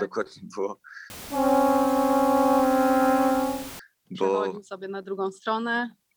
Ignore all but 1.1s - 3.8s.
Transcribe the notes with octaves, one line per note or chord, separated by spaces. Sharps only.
C4 C#4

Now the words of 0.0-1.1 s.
dokładnie było.